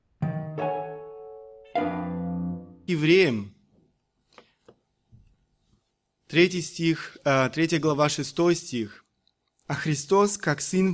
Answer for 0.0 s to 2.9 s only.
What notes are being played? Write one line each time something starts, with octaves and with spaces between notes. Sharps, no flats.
D#3
A4 C#5 D#5 F#5 G#5
F2 D4 B4 F5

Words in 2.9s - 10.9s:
евреям, третий стих, э, третья глава, шестой стих а Христос, как Сын